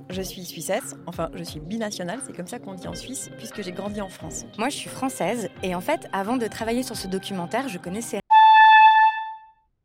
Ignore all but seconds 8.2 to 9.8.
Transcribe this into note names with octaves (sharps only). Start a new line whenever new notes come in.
A5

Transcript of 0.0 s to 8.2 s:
Je suis suissesse, enfin je suis binationale, c'est comme ça qu'on dit en Suisse, puisque j'ai grandi en France. Moi je suis française, et en fait, avant de travailler sur ce documentaire, je connaissais